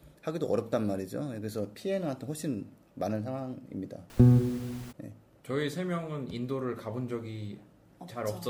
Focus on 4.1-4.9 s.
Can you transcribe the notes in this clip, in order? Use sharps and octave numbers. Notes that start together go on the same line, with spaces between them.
B2